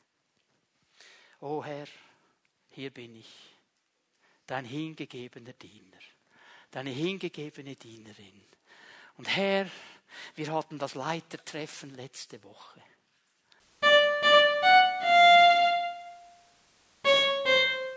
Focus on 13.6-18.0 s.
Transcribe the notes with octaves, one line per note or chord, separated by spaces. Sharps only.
D5
D5
F#5
F5
C#5
C5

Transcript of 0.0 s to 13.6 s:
O Herr, hier bin ich, dein hingegebener Diener, deine hingegebene Dienerin. Und Herr, wir hatten das Leitertreffen letzte Woche.